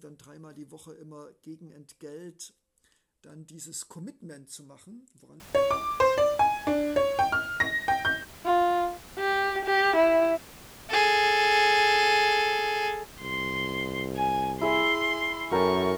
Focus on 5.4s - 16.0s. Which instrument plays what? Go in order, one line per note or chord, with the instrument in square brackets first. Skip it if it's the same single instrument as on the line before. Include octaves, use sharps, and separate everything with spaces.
[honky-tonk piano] C#5
D6
C5
D5
G#5
D4
C#5
G5
F6
A#6
G5
G6
[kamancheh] F4
[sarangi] G4
G4
E4
[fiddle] G#4 A4
[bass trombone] C2 [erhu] C6
[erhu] G#5
[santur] E4 G#4 E5 [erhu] C6
[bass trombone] F#2 [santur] A4 A#4 G5 [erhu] C#6